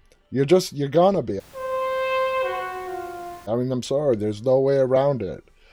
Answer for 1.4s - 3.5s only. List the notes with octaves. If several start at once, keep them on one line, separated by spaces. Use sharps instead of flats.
C5
F#4
F4